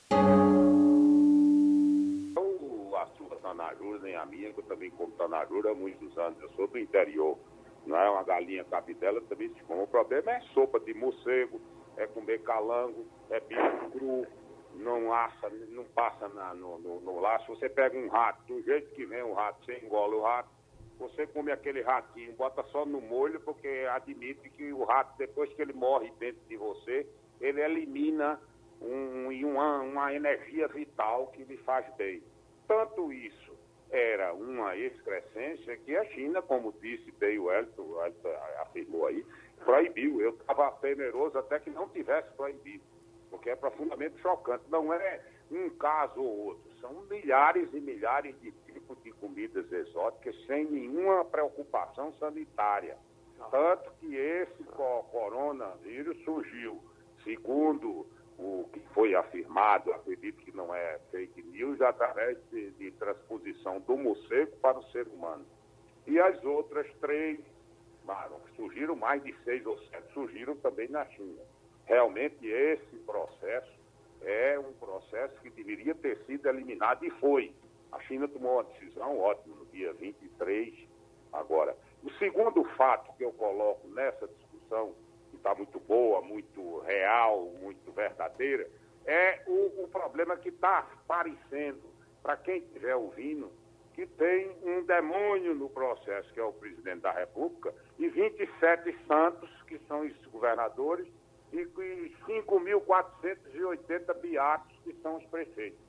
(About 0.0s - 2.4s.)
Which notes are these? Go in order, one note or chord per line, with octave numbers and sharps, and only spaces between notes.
G2 C#4 G#4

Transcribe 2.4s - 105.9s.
o, a sua tanajura nem a minha, que eu também como tanajura há muitos anos, eu sou do interior, não é uma galinha cabidela, também se come. O problema é sopa de morcego, é comer calango, é bicho cru, não assa, não passa na, no, no, no, laço. Você pega um rato, do jeito que vem o rato, você engola o rato, você come aquele ratinho, bota só no molho, porque admite que o rato, depois que ele morre dentro de você, ele elimina um, uma, uma energia vital que lhe faz bem. Tanto isso era uma excrescência que a China, como disse bem o Elton, afirmou aí, proibiu. Eu estava temeroso até que não tivesse proibido porque é profundamente chocante. Não é um caso ou outro, são milhares e milhares de tipos de comidas exóticas sem nenhuma preocupação sanitária. Tanto que esse coronavírus surgiu, segundo o que foi afirmado, acredito que não é fake news, através de, de transposição do morcego para o ser humano. E as outras três, surgiram mais de seis ou sete, surgiram também na China. Realmente esse processo é um processo que deveria ter sido eliminado e foi. A China tomou uma decisão ótima no dia 23 agora. O segundo fato que eu coloco nessa discussão, que está muito boa, muito real, muito verdadeira, é o, o problema que está aparecendo para quem estiver ouvindo, que tem um demônio no processo, que é o presidente da República, e 27 santos, que são os governadores, e 5.480 beatos que são os prefeitos.